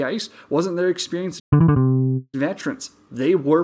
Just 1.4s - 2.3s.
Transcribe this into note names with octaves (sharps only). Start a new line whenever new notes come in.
D3
E3
D3
C3